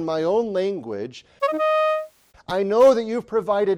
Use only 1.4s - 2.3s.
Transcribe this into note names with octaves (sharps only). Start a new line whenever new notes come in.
C#5
D#5
D#4
D#5